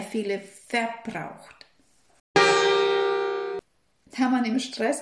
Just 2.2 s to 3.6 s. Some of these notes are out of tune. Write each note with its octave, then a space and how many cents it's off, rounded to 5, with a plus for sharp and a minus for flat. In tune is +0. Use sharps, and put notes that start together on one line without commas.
F#3 -25 G4 +15 A#4 +0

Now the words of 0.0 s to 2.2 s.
viele verbraucht.